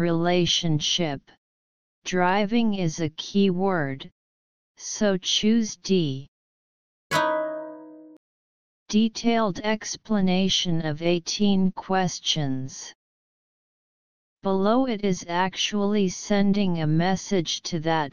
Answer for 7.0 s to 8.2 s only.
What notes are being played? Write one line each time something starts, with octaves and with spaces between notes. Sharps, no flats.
D#4 E4 B4 C#5